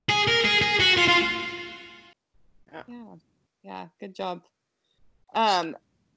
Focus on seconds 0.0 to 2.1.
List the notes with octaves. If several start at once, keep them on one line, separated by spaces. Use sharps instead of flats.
G#4
A#4
G#4
G#4
F#4
F4
F4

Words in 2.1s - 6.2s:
Yeah. Yeah, good job. Um